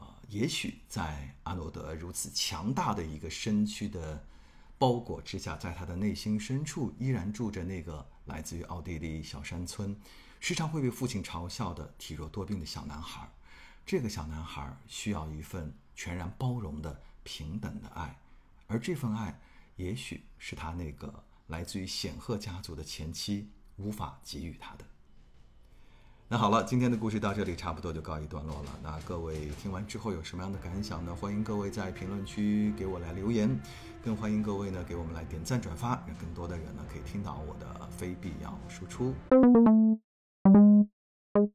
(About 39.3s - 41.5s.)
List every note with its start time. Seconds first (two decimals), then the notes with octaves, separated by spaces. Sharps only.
39.31 C4
39.43 B3
39.55 A#3
39.66 A3
40.45 G3
40.54 G#3
41.35 G#3